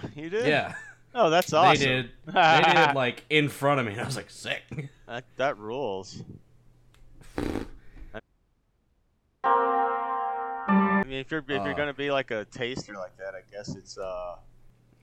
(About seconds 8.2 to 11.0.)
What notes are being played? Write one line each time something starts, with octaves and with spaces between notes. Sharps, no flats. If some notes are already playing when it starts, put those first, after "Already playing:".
A#3 C4
G3 D5 A5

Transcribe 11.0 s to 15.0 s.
mean, if you're if you're Uh. gonna be like a taster like that, I guess it's uh,